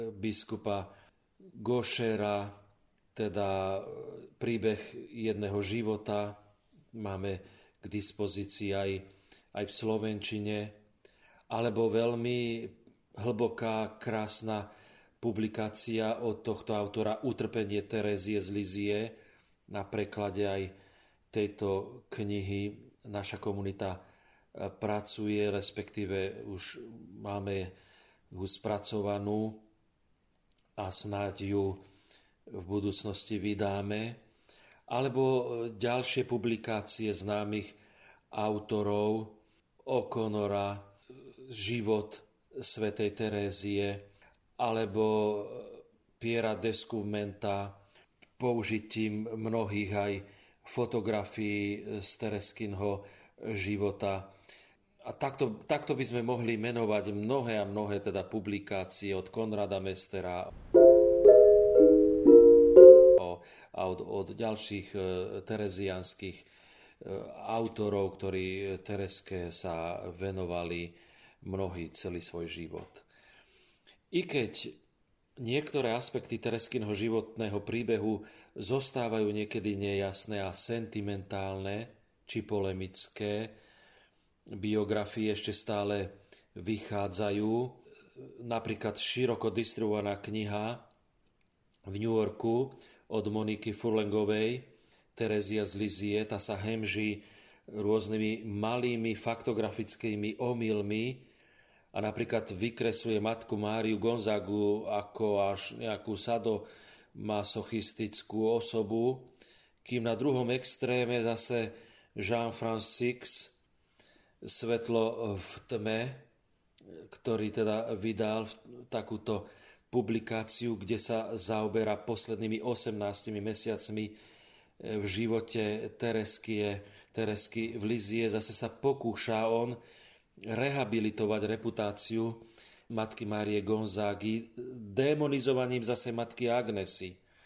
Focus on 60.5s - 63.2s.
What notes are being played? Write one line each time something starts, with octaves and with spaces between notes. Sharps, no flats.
F4 G#4 C5 E5
G#4 B4 D#5
D#4 G#4 B4
D4 F4 A#4
F#4 A4 C5